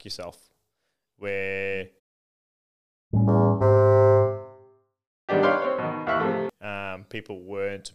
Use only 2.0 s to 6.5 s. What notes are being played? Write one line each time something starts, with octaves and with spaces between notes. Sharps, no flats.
A2 G3 C#4
E2
G#2 C3
D#3 G3 B3 D4 G4
B4 C#5 D5 F5 G5 C6
C4 C#5
B2 D#3
D#2 E3 E5 C#6 F#6
C3 F3 A3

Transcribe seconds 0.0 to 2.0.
yourself. Where